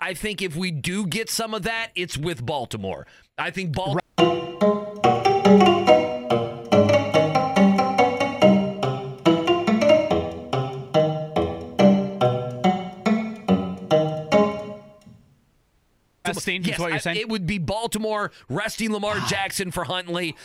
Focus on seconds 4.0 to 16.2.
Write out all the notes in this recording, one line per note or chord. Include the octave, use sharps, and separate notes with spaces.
E3 F4
G#3
A#2 F#4
G4
G3 G#4
F#4
F4
B3 D#4
A#2
G#2 D4
D4
C#4
D#3 C#4
C4
G3 C#4
C4
B3 C#4
C#4
C2 D#4
C3
E3 E4
F4
A3
D4
D#4
E2
C3
D#3
E2
C2 D4
B2
F#3
A3
F#2
D#3
G#3 C#4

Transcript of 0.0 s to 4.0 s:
I think if we do get some of that, it's with Baltimore. I think Baltimore.